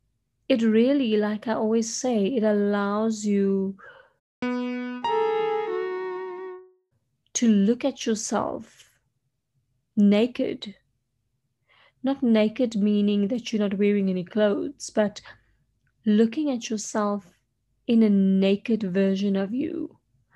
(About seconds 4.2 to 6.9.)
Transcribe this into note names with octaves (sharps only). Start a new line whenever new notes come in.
B3
G#4 A4 A#5
F#4